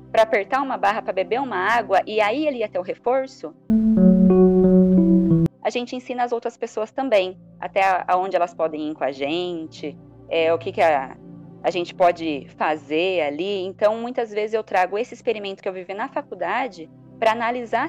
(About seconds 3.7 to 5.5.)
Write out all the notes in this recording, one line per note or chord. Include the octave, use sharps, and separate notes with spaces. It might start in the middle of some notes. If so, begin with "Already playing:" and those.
Already playing: A3
F#3
F#4
F#3
E4
E3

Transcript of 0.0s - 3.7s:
para apertar uma barra para beber uma água, e aí ele ia ter o reforço,